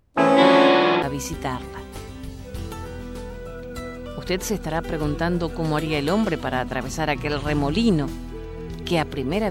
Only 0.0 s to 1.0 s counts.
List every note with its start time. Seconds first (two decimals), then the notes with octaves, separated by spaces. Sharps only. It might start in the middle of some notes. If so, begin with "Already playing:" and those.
0.17 E3 A3 C4 C#4 E4 G#4
0.38 F3 D4 E4 F#4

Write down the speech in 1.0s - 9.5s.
a visitarla. Usted se estará preguntando cómo haría el hombre para atravesar aquel remolino que a primera